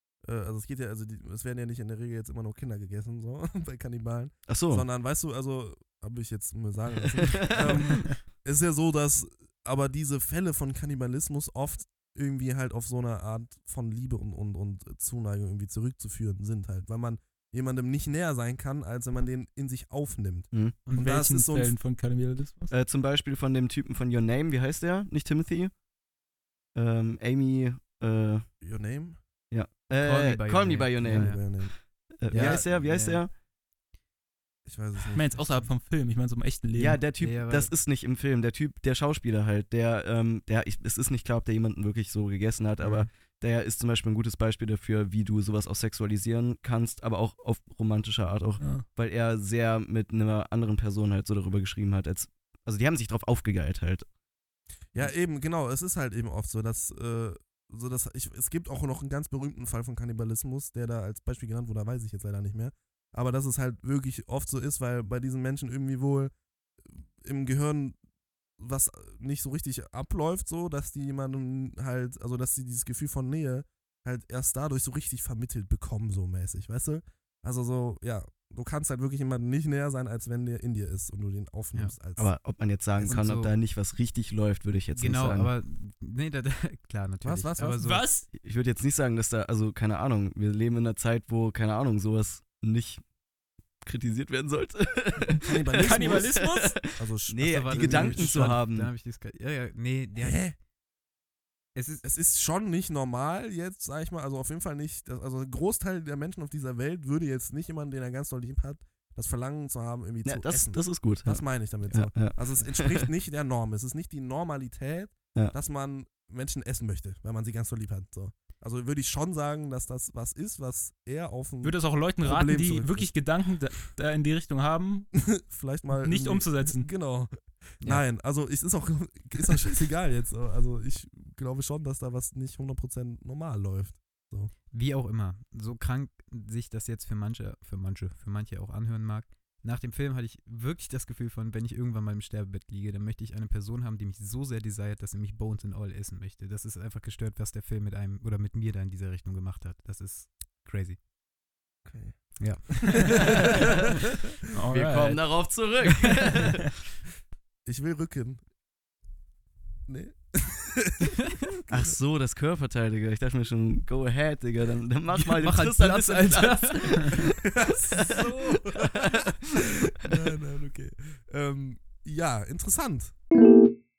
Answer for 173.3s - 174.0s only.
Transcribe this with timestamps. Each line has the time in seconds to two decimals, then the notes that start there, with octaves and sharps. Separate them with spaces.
173.31 E4
173.35 B3
173.38 A#3
173.41 A4
173.45 G4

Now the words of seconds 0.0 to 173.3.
äh, also es geht ja, also die, es werden ja nicht in der Regel jetzt immer noch Kinder gegessen, so, bei Kannibalen, Ach so. sondern weißt du, also, habe ich jetzt mir sagen lassen, ähm, es ist ja so, dass aber diese Fälle von Kannibalismus oft irgendwie halt auf so eine Art von Liebe und, und, und Zuneigung irgendwie zurückzuführen sind halt, weil man jemandem nicht näher sein kann, als wenn man den in sich aufnimmt. Mhm. Und Und das welchen ist so ein- Fällen von Kannibalismus? Äh, zum Beispiel von dem Typen von Your Name, wie heißt der? Nicht Timothy? Ähm, Amy, äh, Your name? ja. Call Äh, Me by Call Your Me by Your Name. Your. Äh, wie heißt der? Wie heißt ja. der? Ich weiß es Ich nicht. meine jetzt außerhalb vom Film, ich meine so im echten Leben. Ja, der Typ, Ja, das ist nicht im Film. Der Typ, der Schauspieler halt, der, ähm, der, ich, es ist nicht klar, ob der jemanden wirklich so gegessen hat, aber Mhm. Der ist zum Beispiel ein gutes Beispiel dafür, wie du sowas auch sexualisieren kannst, aber auch auf romantische Art auch, Ja. weil er sehr mit einer anderen Person halt so darüber geschrieben hat, als, also die haben sich drauf aufgegeilt halt. Ja, eben, genau. Es ist halt eben oft so, dass, äh, so dass ich, es gibt auch noch einen ganz berühmten Fall von Kannibalismus, der da als Beispiel genannt wurde, da weiß ich jetzt leider nicht mehr. Aber dass es halt wirklich oft so ist, weil bei diesen Menschen irgendwie wohl im Gehirn was nicht so richtig abläuft, so, dass die jemandem halt, also dass sie dieses Gefühl von Nähe halt erst dadurch so richtig vermittelt bekommen, so mäßig, weißt du? Also so, ja, du kannst halt wirklich jemandem nicht näher sein, als wenn der in dir ist und du den aufnimmst als Aber ob man jetzt sagen kann, so- ob da nicht was richtig läuft, würde ich jetzt Genau, nicht sagen. aber nee, da, da, klar, natürlich. was, aber was? So, Was? ich würde jetzt nicht sagen, dass da, also keine Ahnung, wir leben in einer Zeit, wo, keine Ahnung, sowas nicht kritisiert werden sollte. Kannibalismus? Kannibalismus? Also, Nee, die Gedanken zu haben. Dann habe ich ja, ja, nee, der, Hä? es ist, es ist schon nicht normal jetzt, sag ich mal, also auf jeden Fall nicht, also ein Großteil der Menschen auf dieser Welt würde jetzt nicht jemanden, den er ganz doll lieb hat, das Verlangen zu haben, irgendwie Ja, zu das, essen. das ist gut. Das ja. meine ich damit ja, so. ja. Also es entspricht nicht der Norm, es ist nicht die Normalität, Ja. dass man Menschen essen möchte, weil man sie ganz doll lieb hat. So. Also würde ich schon sagen, dass das was ist, was eher auf ein, Würde es auch Leuten Problem raten, die wirklich Gedanken da, da in die Richtung haben, vielleicht mal nicht umzusetzen. Genau. Ja. Nein, also es ist auch, ist auch scheißegal jetzt. so. Also ich glaube schon, dass da was nicht 100% normal läuft. wie auch immer, so krank sich das jetzt für manche, für manche, für manche auch anhören mag. Nach dem Film hatte ich wirklich das Gefühl von, wenn ich irgendwann mal im Sterbebett liege, dann möchte ich eine Person haben, die mich so sehr desired, dass sie mich Bones and All essen möchte. Das ist einfach gestört, was der Film mit einem oder mit mir da in dieser Richtung gemacht hat. Das ist crazy. Okay. Ja. Wir kommen darauf zurück. Ich will Rücken. Nee. Ach so, das Körperteil, Digga. Ich dachte mir schon, go ahead, Digga. Dann, dann mach Ja, mal den mach halt Tristan Platz, ein bisschen Alter. Platz. So. nein, nein, okay. Ähm, ja, interessant.